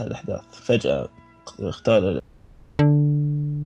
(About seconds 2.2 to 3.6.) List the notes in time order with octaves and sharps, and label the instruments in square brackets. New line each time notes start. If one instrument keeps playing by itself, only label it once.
[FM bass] D3